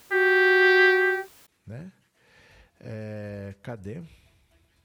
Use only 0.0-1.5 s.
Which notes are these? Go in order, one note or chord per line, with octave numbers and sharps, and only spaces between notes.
F#4 G4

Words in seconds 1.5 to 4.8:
né? É, cadê?